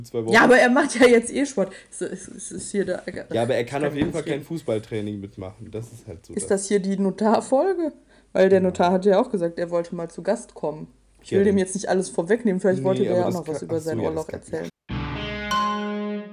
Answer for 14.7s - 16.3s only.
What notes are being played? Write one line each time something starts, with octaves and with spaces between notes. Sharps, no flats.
C2 B2 D3
G#3
F#3 C6 F#6